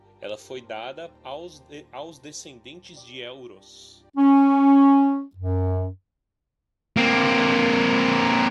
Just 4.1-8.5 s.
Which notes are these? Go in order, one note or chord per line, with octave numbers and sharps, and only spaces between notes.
C#4
F#2
A#3 C4